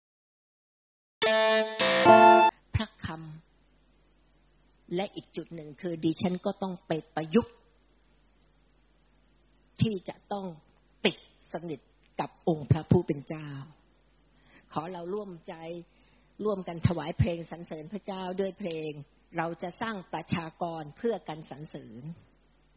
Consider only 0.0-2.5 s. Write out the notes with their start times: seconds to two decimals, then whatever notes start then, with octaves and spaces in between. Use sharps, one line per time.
1.23 A4 E5
1.81 E4 C5
2.05 A3 F4 A5